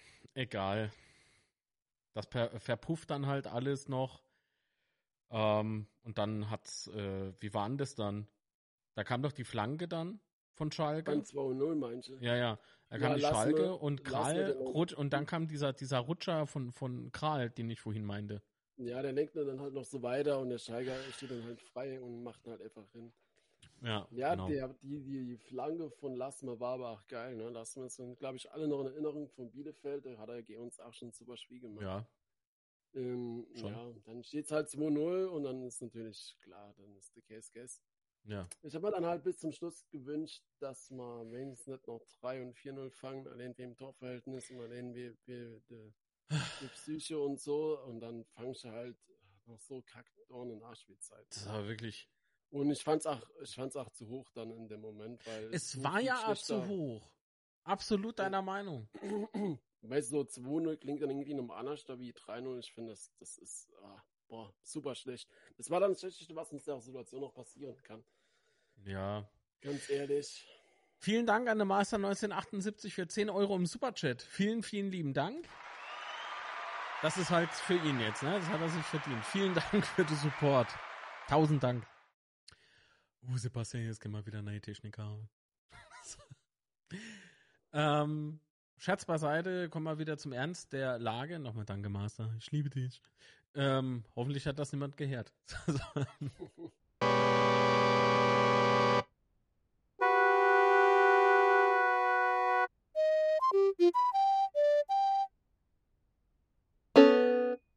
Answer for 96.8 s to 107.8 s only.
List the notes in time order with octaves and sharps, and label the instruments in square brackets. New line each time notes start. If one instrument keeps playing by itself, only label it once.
[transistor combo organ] B2 G#3 G4 B4 C#5 D5
[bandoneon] F#4 B4 [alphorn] G4
[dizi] D#5
C6
G4
F4
B5
G5
D5
G5
[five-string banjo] B3 C#4 A4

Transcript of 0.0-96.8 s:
Egal. Das verpufft dann halt alles noch. Ähm, und dann hat's, äh, wie war denn das dann? Da kam doch die Flanke dann von Schalke. 2-0 meinst du? Ja, ja. Da kam Ja, die Schalke mir- und Kral rutsch, und dann kam dieser, dieser Rutscher von, von Kral, den ich vorhin meinte. Ja, der lenkt dann halt noch so weiter und der Steiger steht dann halt frei und macht ihn halt einfach hin. Ja, Ja, genau. der, die, die Flanke von Lassmer war aber auch geil, ne? Lassmer sind, glaube ich, alle noch in Erinnerung von Bielefeld. Da hat er gegen uns auch schon super Spiel gemacht. ja, Ähm, Schon. ja, dann steht es halt 2-0 und dann ist natürlich klar, dann ist der Case Guess. ja. Ich habe mir dann halt bis zum Schluss gewünscht, dass wir wenigstens nicht noch 3 und 4-0 fangen, allein wegen Torverhältnis und allein wie, wie die, die Psyche und so. Und dann fangst du halt noch so kackt an in Nachspielzeit. Das war wirklich. Und ich fand's auch, ich fand's auch zu hoch dann in dem Moment, weil Es war ja auch zu hoch. Absolut deiner Meinung. Weißt du, so 2-0 klingt dann irgendwie noch anders da wie 3-0. Ich finde, das, das ist, ah, boah, super schlecht. Das war dann das Schlechteste, was in der Situation noch passieren kann. Ja. Ganz ehrlich. Vielen Dank an den Master 1978 für 10 Euro im Superchat. Vielen, vielen lieben Dank. Das ist halt für ihn jetzt, ne? Das hat er sich verdient. Vielen Dank für den Support. Tausend Dank. Uh, Sebastian, jetzt können wir wieder neue Technik haben. ähm, Scherz beiseite, kommen wir wieder zum Ernst der Lage. Nochmal danke, Master. Ich liebe dich. Ähm, hoffentlich hat das niemand gehört.